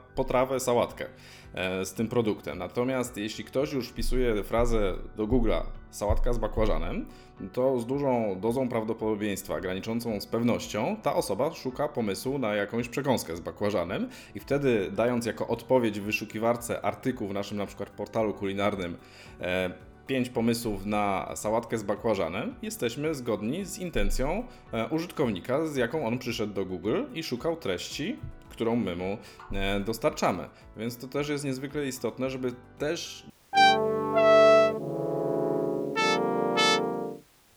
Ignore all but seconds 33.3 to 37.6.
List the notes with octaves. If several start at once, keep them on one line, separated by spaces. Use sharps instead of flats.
G2 D3 A3 G5
E5
D2 C#3 E3
F2 D3 G3 A#3 A4
A4